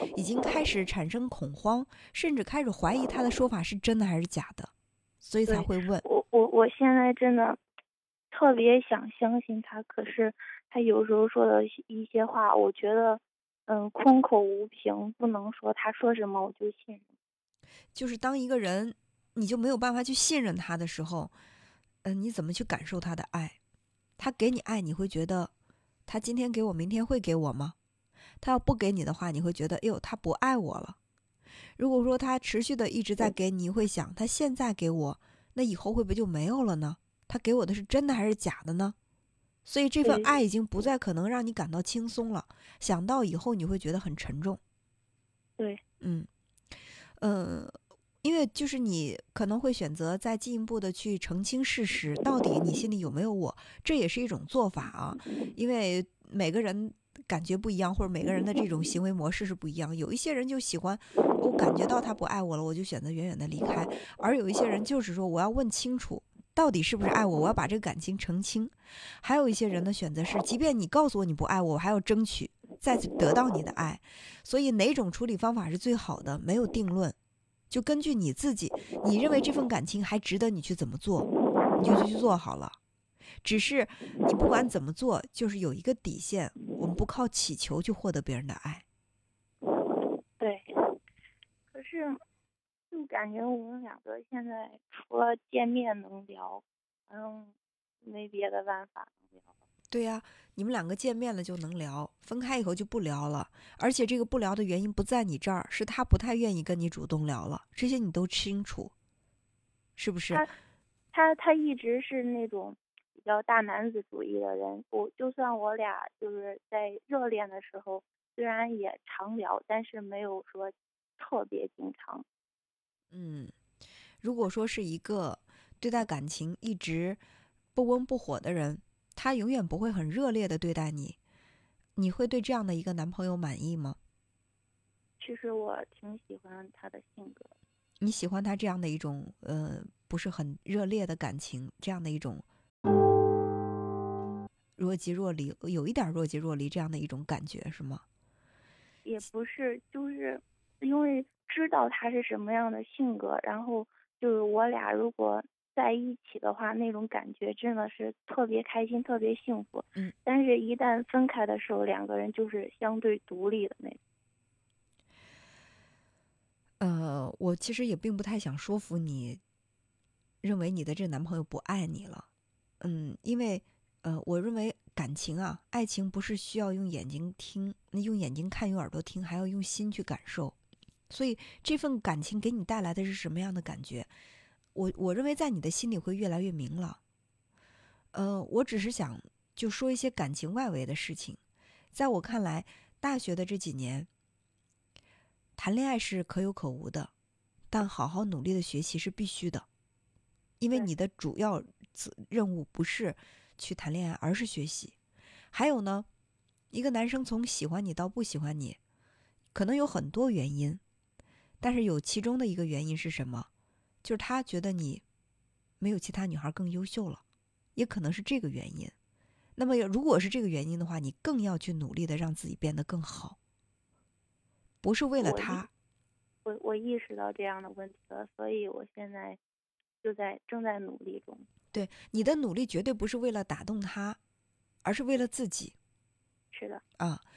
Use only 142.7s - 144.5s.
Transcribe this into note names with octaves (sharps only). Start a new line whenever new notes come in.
G#2 G4 A4 G5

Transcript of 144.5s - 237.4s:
若即若离，有一点若即若离这样的一种感觉是吗？也不是，就是因为知道他是什么样的性格，然后。就是我俩如果在一起的话，那种感觉真的是特别开心、特别幸福。嗯，但是，一旦分开的时候，两个人就是相对独立的那种。呃，我其实也并不太想说服你，认为你的这个男朋友不爱你了。嗯，因为呃，我认为感情啊，爱情不是需要用眼睛听，用眼睛看，用耳朵听，还要用心去感受。所以这份感情给你带来的是什么样的感觉？我我认为在你的心里会越来越明朗。呃，我只是想就说一些感情外围的事情。在我看来，大学的这几年，谈恋爱是可有可无的，但好好努力的学习是必须的，因为你的主要任务不是去谈恋爱，而是学习。还有呢，一个男生从喜欢你到不喜欢你，可能有很多原因。但是有其中的一个原因是什么？就是他觉得你没有其他女孩更优秀了，也可能是这个原因。那么如果是这个原因的话，你更要去努力的让自己变得更好，不是为了他。我我意识到这样的问题了，所以我现在就在正在努力中。对你的努力绝对不是为了打动他，而是为了自己。是的啊，